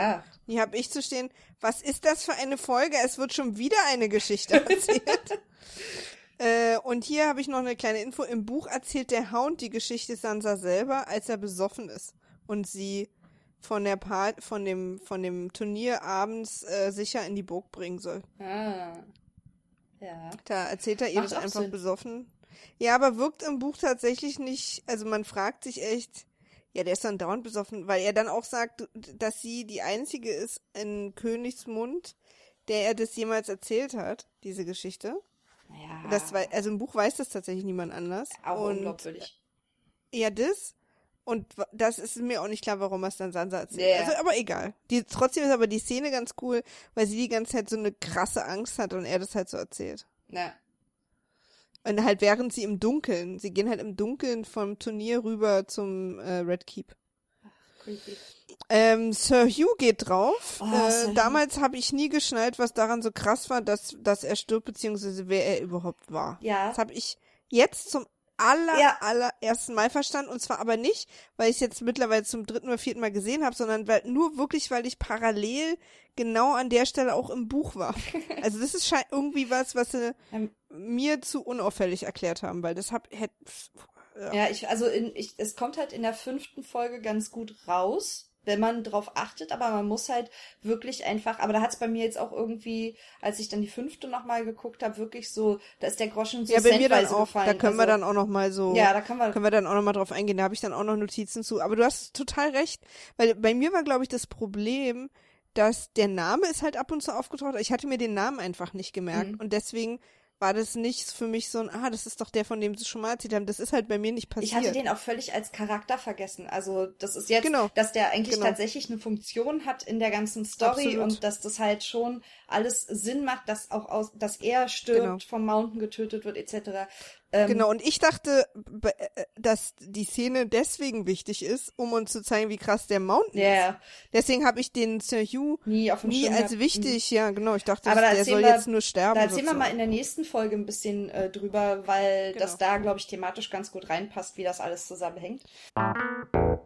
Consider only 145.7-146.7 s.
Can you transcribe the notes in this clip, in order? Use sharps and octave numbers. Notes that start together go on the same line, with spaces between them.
A2 G3
A#3 B3
A1 E2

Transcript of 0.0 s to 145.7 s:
Ja. Hier hab ich zu stehen, was ist das für eine Folge? Es wird schon wieder eine Geschichte erzählt. äh, und hier habe ich noch eine kleine Info. Im Buch erzählt der Hound die Geschichte Sansa selber, als er besoffen ist und sie von der Part, von dem, von dem Turnier abends äh, sicher in die Burg bringen soll. Ah. Ja. Da erzählt er ihr das einfach Sinn. besoffen. Ja, aber wirkt im Buch tatsächlich nicht, also man fragt sich echt, ja, der ist dann dauernd besoffen, weil er dann auch sagt, dass sie die einzige ist in Königsmund, der er das jemals erzählt hat, diese Geschichte. Ja. Das also im Buch weiß das tatsächlich niemand anders. auch und unglaubwürdig. ja, das. Und das ist mir auch nicht klar, warum er es dann Sansa erzählt. Ja, ja. Also, aber egal. Die, trotzdem ist aber die Szene ganz cool, weil sie die ganze Zeit so eine krasse Angst hat und er das halt so erzählt. Na. Und halt während sie im Dunkeln, sie gehen halt im Dunkeln vom Turnier rüber zum äh, Red Keep. Creepy. Ähm, Sir Hugh geht drauf. Oh, äh, damals habe ich nie geschnallt, was daran so krass war, dass, dass er stirbt, beziehungsweise wer er überhaupt war. Ja. Das habe ich jetzt zum aller, Ja. allerersten Mal verstanden. Und zwar aber nicht, weil ich es jetzt mittlerweile zum dritten oder vierten Mal gesehen habe, sondern weil nur wirklich, weil ich parallel genau an der Stelle auch im Buch war. Also das ist irgendwie was, was sie Ähm, mir zu unauffällig erklärt haben, weil das hab hätte ja. Ja, ich, also in, ich, es kommt halt in der fünften Folge ganz gut raus, wenn man drauf achtet, aber man muss halt wirklich einfach, aber da hat es bei mir jetzt auch irgendwie, als ich dann die fünfte nochmal geguckt habe, wirklich so, da ist der Groschen so ja, bei mir dann auch, gefallen. da können wir also, dann auch noch mal so Ja, da können wir, können wir dann auch noch mal drauf eingehen, da habe ich dann auch noch Notizen zu, aber du hast total recht, weil bei mir war glaube ich das Problem, dass der Name ist halt ab und zu aufgetaucht, ich hatte mir den Namen einfach nicht gemerkt Mhm. und deswegen war das nicht für mich so ein, ah, das ist doch der, von dem sie schon mal erzählt haben. Das ist halt bei mir nicht passiert. ich hatte den auch völlig als Charakter vergessen. Also das ist jetzt, Genau. dass der eigentlich Genau. tatsächlich eine Funktion hat in der ganzen Story Absolut. und dass das halt schon alles Sinn macht, dass auch aus, dass er stirbt, Genau. vom Mountain getötet wird, etc. Ähm, Genau, und ich dachte, be- äh, dass die Szene deswegen wichtig ist, um uns zu zeigen, wie krass der Mountain Ja, ist. Deswegen habe ich den Sir Hugh nie auf dem nie als gehabt. Mhm. wichtig, ja genau, ich dachte, Aber der soll wir- jetzt nur sterben. Da erzählen wir mal sozusagen. in der nächsten Folge ein bisschen äh, drüber, weil Genau. das da, glaube ich, thematisch ganz gut reinpasst, wie das alles zusammenhängt.